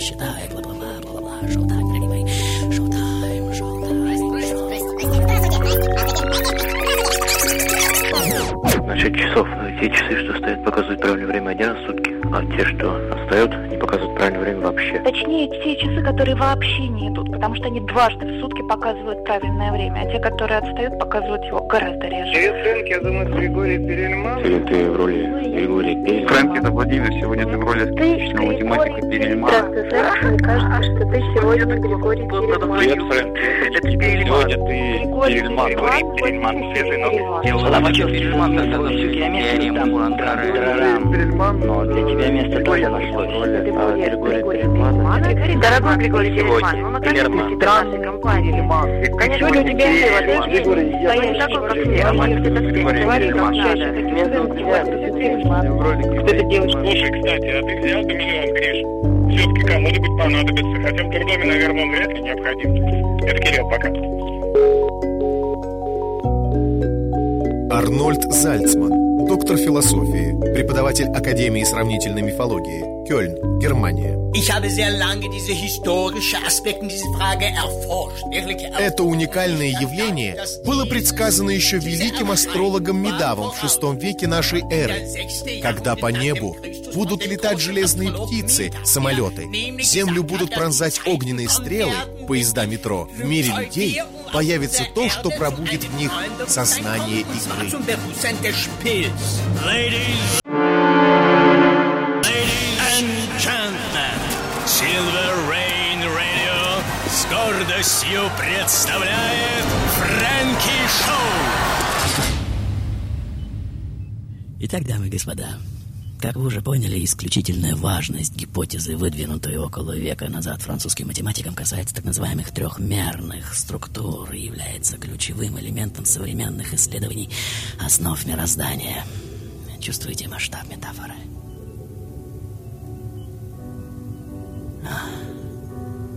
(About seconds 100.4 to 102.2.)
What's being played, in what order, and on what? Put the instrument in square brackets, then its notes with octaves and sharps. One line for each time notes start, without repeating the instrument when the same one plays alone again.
[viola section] D3 F3 C#4 D4 A4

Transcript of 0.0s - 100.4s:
счета. И бла-бла-бла, бла-бла-бла, шоу-тайм, дорогие мои, шоу-тайм, Насчет часов. Те часы, что стоят, показывают правильное время один раз в сутки, а те, что отстают, не показывают правильное время вообще. Точнее, те часы, которые вообще не идут, потому что они дважды в сутки показывают правильное время, а те, которые отстают, показывают его гораздо реже. Привет, Фрэнк, я думаю, это Григорий Перельман. Сегодня ты в роли Григория Перельмана. Фрэнк, это Владимир, сегодня ты в роли аскетичного математика Перельмана. Здравствуй, Фрэнк, мне кажется, что ты сегодня Григорий Перельман. Привет, Фрэнк, это Перельман. Сегодня ты Перельман. Григорий Перельман, свежий новый. Ломачев Перельман достаточно все-таки место там, Перельман, но для тебя место тоже нашлось. Григорий Перельман. Дорогой Григорий Перельман, ну наконец-то ты нашей компании. Конечно, у тебя есть Григорий стоящий такой, как все, а мы сказать, говорим, как надо. Кто эта девочка? Слушай, кстати, а ты взял бы миллион, Гриш? Все-таки кому-нибудь понадобится, хотя в трудоме, наверное, он вряд ли необходим. Это Кирилл, пока. Арнольд Зальцман, доктор философии, преподаватель Академии сравнительной мифологии, Кёльн, Германия. Это уникальное явление было предсказано еще великим астрологом Медавом в VI веке нашей эры, когда по небу будут летать железные птицы, самолеты, землю будут пронзать огненные стрелы, поезда метро. В мире людей появится то, что пробудит в них сознание игры. Ladies,